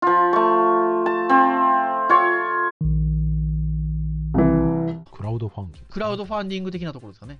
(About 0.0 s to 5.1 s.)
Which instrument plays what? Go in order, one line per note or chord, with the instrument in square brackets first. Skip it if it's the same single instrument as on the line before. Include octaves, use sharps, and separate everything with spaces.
[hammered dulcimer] F3 F4
A3 C#6
A5
C4
F4 C#5
[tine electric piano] A#1 D#3
[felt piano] C2 E3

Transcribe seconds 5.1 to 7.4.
クラウドファンディング。クラウドファンディング的なところですかね。